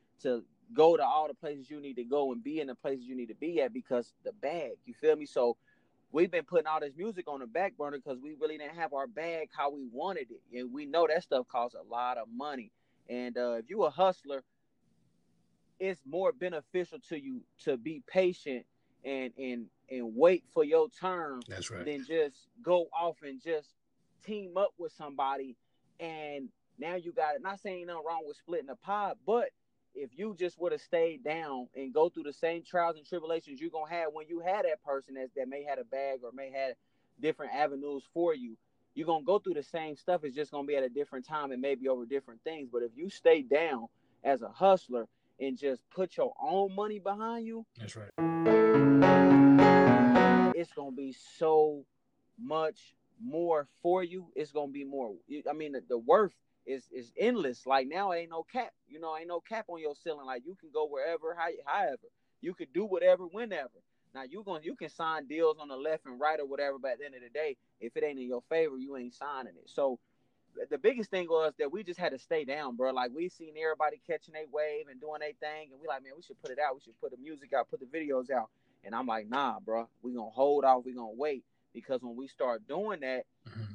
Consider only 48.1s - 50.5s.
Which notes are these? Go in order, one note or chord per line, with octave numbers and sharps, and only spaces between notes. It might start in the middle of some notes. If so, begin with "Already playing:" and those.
E3
A3 E4 A4
C#3
F#3 C#4 G#4
C#3
F#3 C#4 G#4
B2
F#3 B3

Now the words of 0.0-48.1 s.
to go to all the places you need to go and be in the places you need to be at because the bag, you feel me? So we've been putting all this music on the back burner because we really didn't have our bag how we wanted it. And we know that stuff costs a lot of money. And uh, if you're a hustler, it's more beneficial to you to be patient and and and wait for your turn That's right. than just go off and just team up with somebody and now you got it. Not saying nothing wrong with splitting the pie, but if you just would have stayed down and go through the same trials and tribulations you're gonna have when you had that person that, that may had a bag or may had different avenues for you, you're gonna go through the same stuff. It's just gonna be at a different time and maybe over different things. But if you stay down as a hustler and just put your own money behind you, That's right.